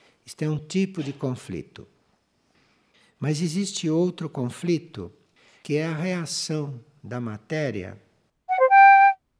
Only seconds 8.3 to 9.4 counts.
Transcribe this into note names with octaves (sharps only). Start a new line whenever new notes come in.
F#5
C5
G5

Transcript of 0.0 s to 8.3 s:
Isto é um tipo de conflito. Mas existe outro conflito, que é a reação da matéria